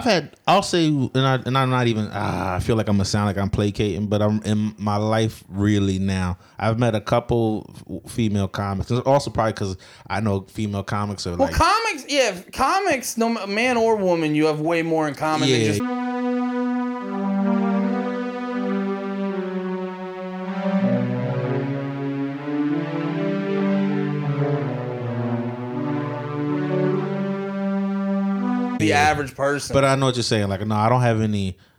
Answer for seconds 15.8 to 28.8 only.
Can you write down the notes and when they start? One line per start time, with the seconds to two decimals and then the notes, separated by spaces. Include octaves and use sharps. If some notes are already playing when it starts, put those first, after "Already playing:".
Already playing: B3
16.61 B3
16.99 G3
17.37 A#3
17.74 B3
18.12 B3
18.50 G3
19.25 F#3
20.39 G3
20.77 B2
21.14 C#3
22.28 D3
22.66 E3
23.03 G3
23.41 D3
24.16 C#3
24.54 B2
24.93 A#2
25.31 B2
25.68 D3
26.06 D3
26.44 F#3
26.81 G3
28.33 B3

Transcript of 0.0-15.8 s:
had. I'll say, and, I, and I'm not even. Ah, I feel like I'm gonna sound like I'm placating, but I'm in my life really now. I've met a couple female comics, also probably because I know female comics are Well, like. comics, yeah, comics, no man or woman, you have way more in common than just